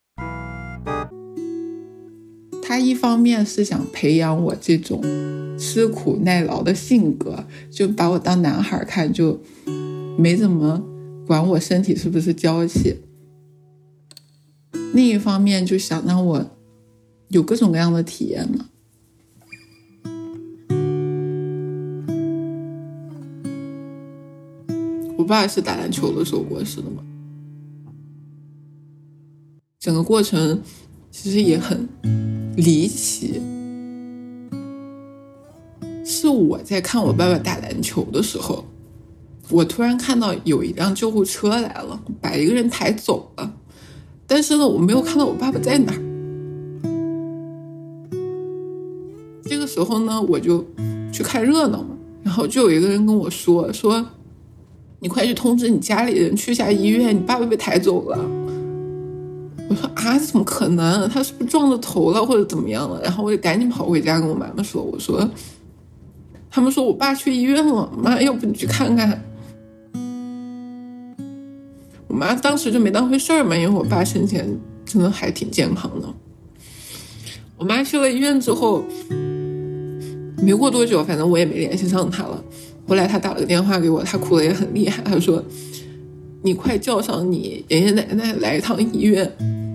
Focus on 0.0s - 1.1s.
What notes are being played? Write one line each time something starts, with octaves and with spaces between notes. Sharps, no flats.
B1 E3 F5 B5
C#2 D3 G4 G#4 D#6